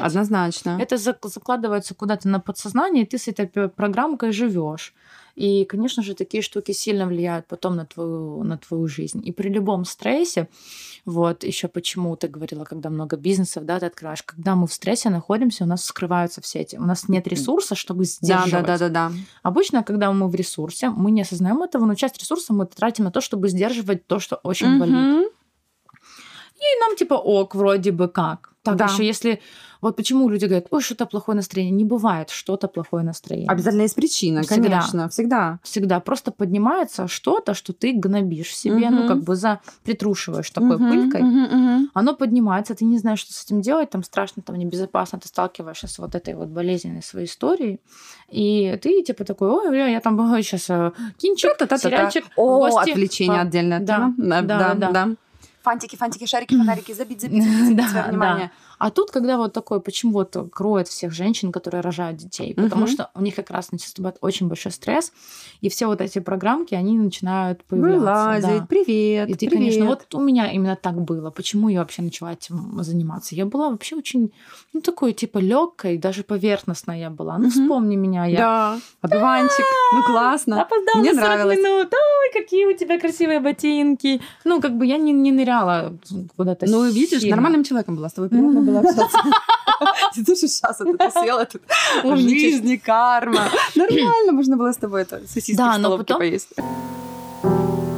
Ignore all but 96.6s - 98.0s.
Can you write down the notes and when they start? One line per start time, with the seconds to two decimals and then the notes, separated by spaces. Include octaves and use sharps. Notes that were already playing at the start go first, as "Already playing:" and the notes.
Already playing: F2 C3 B3
97.43 E2 B2 G3